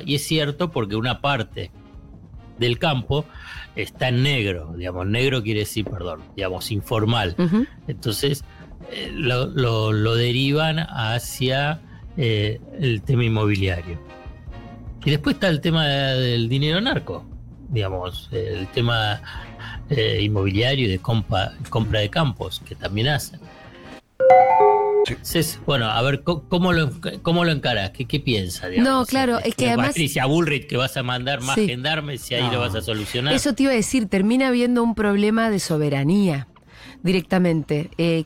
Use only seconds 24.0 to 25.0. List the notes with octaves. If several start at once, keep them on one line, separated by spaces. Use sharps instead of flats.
C5
F#5
G5
A5
G#4